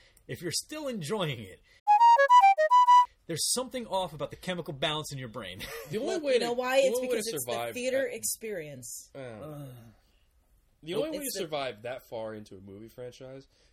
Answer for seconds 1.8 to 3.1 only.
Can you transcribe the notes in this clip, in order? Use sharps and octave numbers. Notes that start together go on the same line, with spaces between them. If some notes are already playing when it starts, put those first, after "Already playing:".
G#5
A#5
C#5
B5
G5
D#5
B5
B5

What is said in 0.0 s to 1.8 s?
if you're still enjoying it,